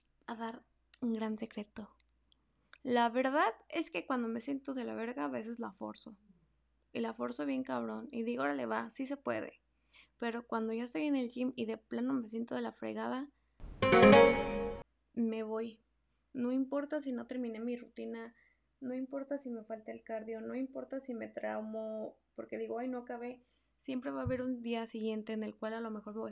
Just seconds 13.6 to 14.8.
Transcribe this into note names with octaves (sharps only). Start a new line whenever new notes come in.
C4
F#3 A#3
G#3 C4
A#3 C#4